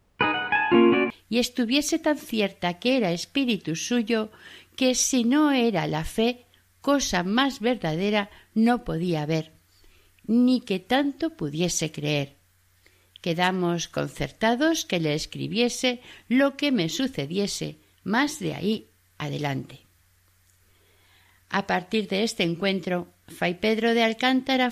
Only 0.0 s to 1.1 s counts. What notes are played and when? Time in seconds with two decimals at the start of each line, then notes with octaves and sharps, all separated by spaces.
0.21 D#4 G#4 B4
0.34 F#5
0.52 G#5 A5
0.72 A#3 C#4 F4
0.92 C#4 F#4 D5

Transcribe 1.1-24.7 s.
y estuviese tan cierta que era espíritu suyo, que si no era la fe, cosa más verdadera no podía haber, ni que tanto pudiese creer. Quedamos concertados que le escribiese lo que me sucediese, más de ahí adelante. A partir de este encuentro, Fray Pedro de Alcántara